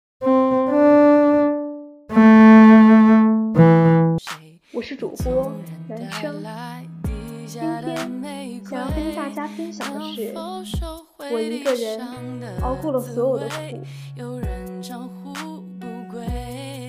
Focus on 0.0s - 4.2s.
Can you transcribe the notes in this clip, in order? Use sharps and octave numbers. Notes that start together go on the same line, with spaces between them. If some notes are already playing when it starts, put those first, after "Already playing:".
C4
D4
A3
E3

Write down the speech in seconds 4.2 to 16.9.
我是主播男生。今天想要跟大家分享的是，我一个人熬过了所有的苦。